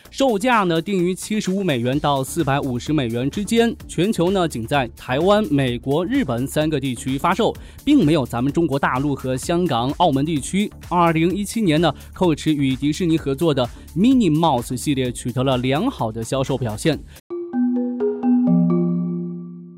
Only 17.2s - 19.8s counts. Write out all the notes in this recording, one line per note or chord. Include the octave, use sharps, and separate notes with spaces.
F4
B3
B4
G#4
B3
F3
F4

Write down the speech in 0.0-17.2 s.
售价呢定于七十五美元到四百五十美元之间，全球呢仅在台湾、美国、日本三个地区发售，并没有咱们中国大陆和香港、澳门地区。二零一七年呢，寇驰与迪士尼合作的 Mini Mouse 系列取得了良好的销售表现。